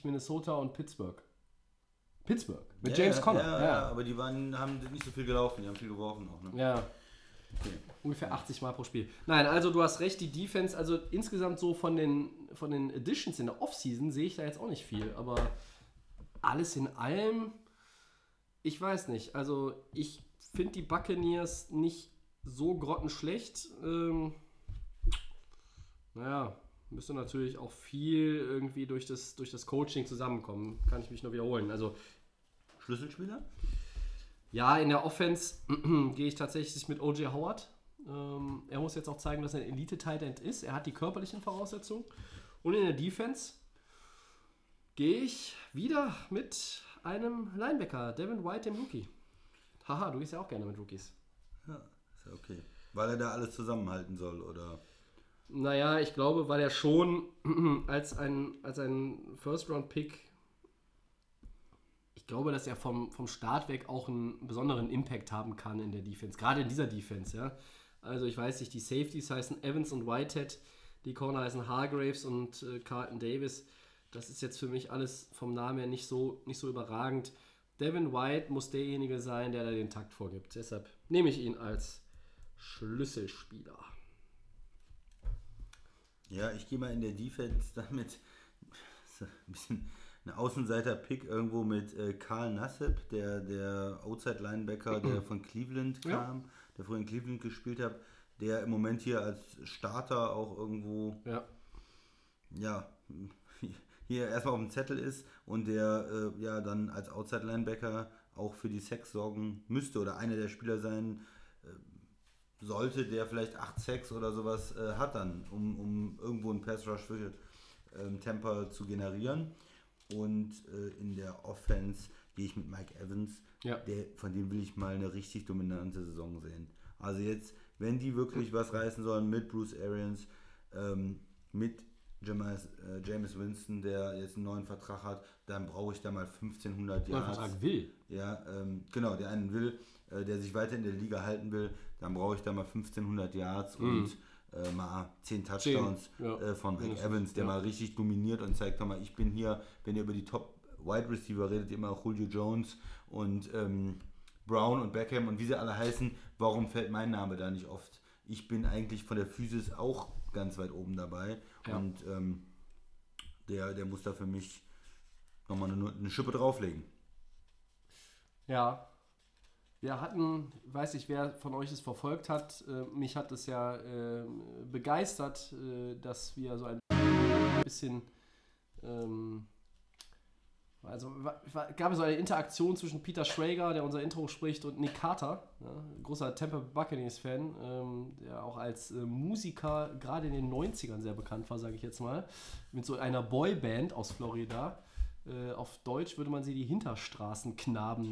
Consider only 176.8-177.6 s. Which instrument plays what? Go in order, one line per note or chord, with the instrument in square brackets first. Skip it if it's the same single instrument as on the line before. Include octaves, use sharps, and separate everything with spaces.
[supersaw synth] F2 C#3 F#3 D#4